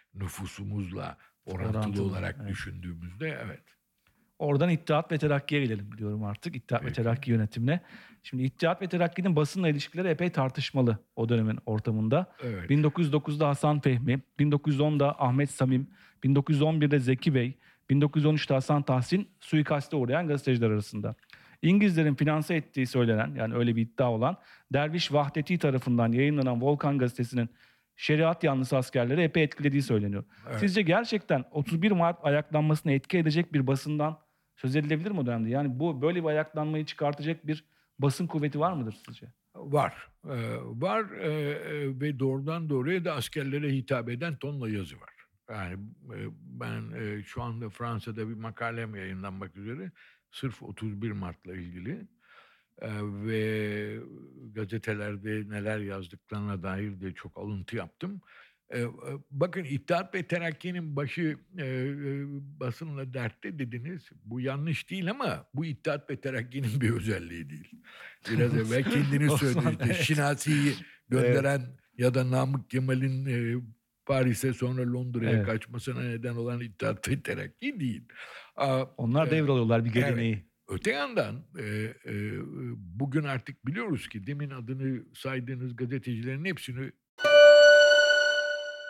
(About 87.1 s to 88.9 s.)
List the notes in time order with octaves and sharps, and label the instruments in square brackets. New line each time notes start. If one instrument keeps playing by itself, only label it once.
[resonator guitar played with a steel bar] D5 [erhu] F#6